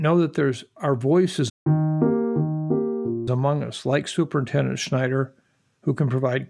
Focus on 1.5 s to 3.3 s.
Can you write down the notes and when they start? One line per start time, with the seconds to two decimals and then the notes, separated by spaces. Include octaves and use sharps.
1.66 D#3
2.01 A#3 G4
2.36 D#3
2.70 A#3 G4
3.05 A#2